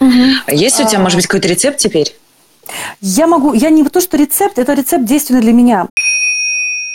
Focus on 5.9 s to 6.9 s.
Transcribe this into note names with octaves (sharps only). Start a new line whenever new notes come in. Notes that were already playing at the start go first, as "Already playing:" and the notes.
D#7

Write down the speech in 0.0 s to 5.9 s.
Угу. Есть у тебя, а... может быть, какой-то рецепт теперь? Я могу, я не то, что рецепт, это рецепт действенный для меня.